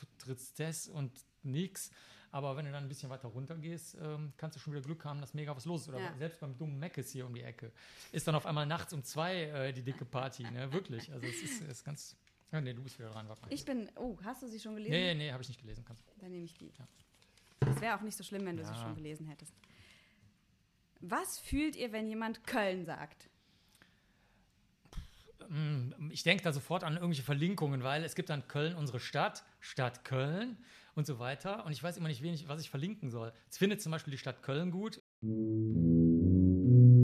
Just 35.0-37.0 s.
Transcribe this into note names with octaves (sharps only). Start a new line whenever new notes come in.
A2
E2
F#2
B2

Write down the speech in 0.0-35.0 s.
Tristesse und nix. Aber wenn du dann ein bisschen weiter runter gehst, ähm, kannst du schon wieder Glück haben, dass mega was los ist. Oder ja. selbst beim dummen Meckes hier um die Ecke ist dann auf einmal nachts um zwei äh, die dicke Party. Ne? Wirklich. Also es ist, ist ganz. Ja, nee, du bist wieder dran. Warte mal. Ich bin. Oh, hast du sie schon gelesen? Nee, nee, habe ich nicht gelesen. Kannst. Dann nehme ich die. Ja. Das wäre auch nicht so schlimm, wenn du ja. sie schon gelesen hättest. Was fühlt ihr, wenn jemand Köln sagt? Hm, ich denke da sofort an irgendwelche Verlinkungen, weil es gibt dann Köln, unsere Stadt, Stadt Köln und so weiter. Und ich weiß immer nicht wenig, was ich verlinken soll. Es findet zum Beispiel die Stadt Köln gut.